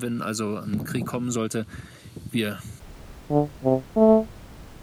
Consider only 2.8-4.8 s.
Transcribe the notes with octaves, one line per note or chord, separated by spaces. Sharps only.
D3
C3
A3